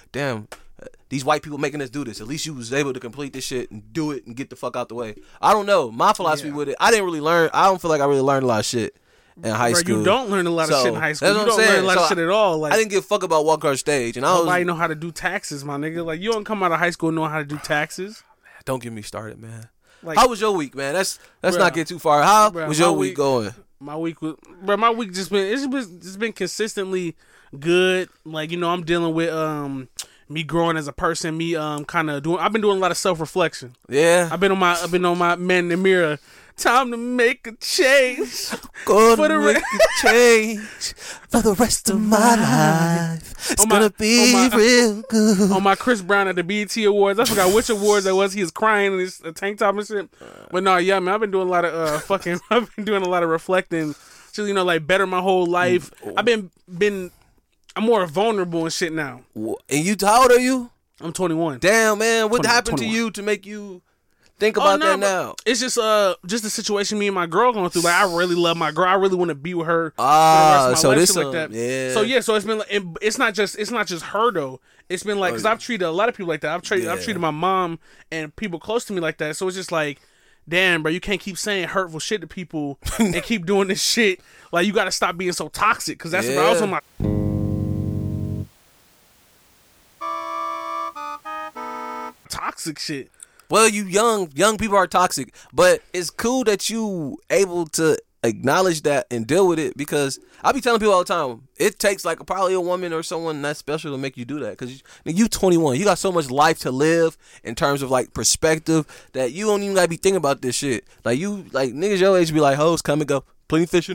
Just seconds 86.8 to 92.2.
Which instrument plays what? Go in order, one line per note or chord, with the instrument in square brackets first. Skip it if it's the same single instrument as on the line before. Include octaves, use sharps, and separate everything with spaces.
[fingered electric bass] F#1 G#2
[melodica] E4 D5 C#6 D6
D4 D6 D#6
D#4 D#5 G#5
B3 D#4 A4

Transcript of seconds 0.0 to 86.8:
Damn. uh, These white people making us do this. At least you was able to complete this shit and do it and get the fuck out the way. I don't know. My philosophy Yeah. with it, I didn't really learn. I don't feel like I really learned a lot of shit in high Bro, school. you don't learn a lot of So, shit in high school. that's You don't I'm learn a saying. lot of shit at all. Like, I didn't give a fuck about walk across stage, and I was. nobody know how to do taxes, my nigga. Like, you don't come out of high school knowing how to do taxes. Don't get me started, man. Like, How was your week, man? Let's let's not get too far. How Bruh, was your week week- going? my week was, bro. My week just been it's been it's been consistently good. Like, you know, I'm dealing with um me growing as a person. Me um kind of doing. I've been doing a lot of self reflection. Yeah, I've been on my I've been on my man in the mirror. Time to make a change. gonna for the re- make a change for the rest of my life. It's my- gonna be on my- real good. on my Chris Brown at the BET Awards. I forgot which awards that was. He was crying in his uh, tank top and shit. But no, yeah, man, I've been doing a lot of uh fucking. I've been doing a lot of reflecting. So you know, like better my whole life. I've been been. I'm more vulnerable and shit now. And you, how old are you? I'm 21. Damn, man, what 20 happened 21. to you to make you think Oh, about no, that now? It's just uh just the situation me and my girl going through. Like I really love my girl. I really want to be with her. Ah, so life, this like that. yeah. So yeah, so it's been like it, it's not just it's not just her though. It's been like because I've treated a lot of people like that. I've treated I've treated my mom and people close to me like that. So it's just like, damn, bro, you can't keep saying hurtful shit to people and keep doing this shit. Like you got to stop being so toxic because that's what I was on my